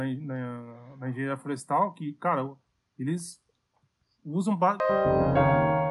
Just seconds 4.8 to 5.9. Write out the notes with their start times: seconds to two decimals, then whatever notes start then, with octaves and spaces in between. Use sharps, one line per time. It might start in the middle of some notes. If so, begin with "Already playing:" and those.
Already playing: C5 D#5
4.89 G3
5.05 F1
5.20 C#3
5.35 D#3 C#5 F5
5.52 A#3